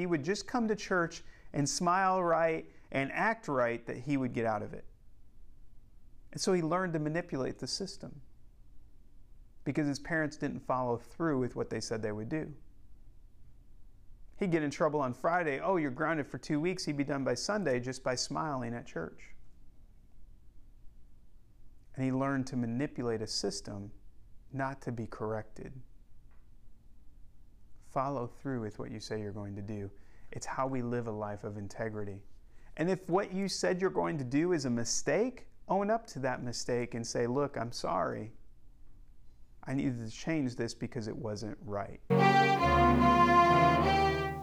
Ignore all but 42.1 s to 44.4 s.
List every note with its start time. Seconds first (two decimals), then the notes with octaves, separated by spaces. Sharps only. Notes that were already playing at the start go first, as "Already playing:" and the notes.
Already playing: C#3 F#3 A#3
42.18 G4
42.59 D2 C#3 F#3 B3 F4
43.00 F4
43.41 D#2 C#3 E3
43.83 G4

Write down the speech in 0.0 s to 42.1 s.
he would just come to church and smile right and act right, that he would get out of it. And so he learned to manipulate the system because his parents didn't follow through with what they said they would do. He'd get in trouble on Friday. Oh, you're grounded for two weeks. He'd be done by Sunday just by smiling at church. And he learned to manipulate a system not to be corrected. Follow through with what you say you're going to do. It's how we live a life of integrity. And if what you said you're going to do is a mistake, own up to that mistake and say, Look, I'm sorry. I needed to change this because it wasn't right.